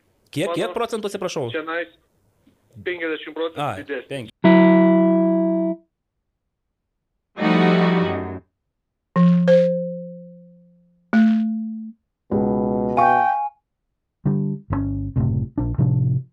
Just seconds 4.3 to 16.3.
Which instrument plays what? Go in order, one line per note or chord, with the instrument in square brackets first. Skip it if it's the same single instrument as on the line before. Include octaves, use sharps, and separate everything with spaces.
[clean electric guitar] F#3 E4
[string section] F3 G3 A3 D#4 E4 F#4
F#2
[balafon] F3
C5
A3
[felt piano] C#2 [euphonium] B2
[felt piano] F5 C#6 [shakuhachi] G5 [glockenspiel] G#5
[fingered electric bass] D3 G3
G1 D3 C#4
F#1 B1 A2 C3
A#1 D4
A2 C3 F3 D4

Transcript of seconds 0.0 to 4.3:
Kiek, Mano- kiek procentų, atsiprašau? Čia nais 50 procentų didesnis.